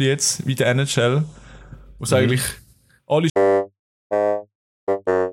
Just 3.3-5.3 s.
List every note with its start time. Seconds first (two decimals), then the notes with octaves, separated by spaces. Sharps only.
3.36 G2
4.12 G#2
4.88 G2
5.07 F#2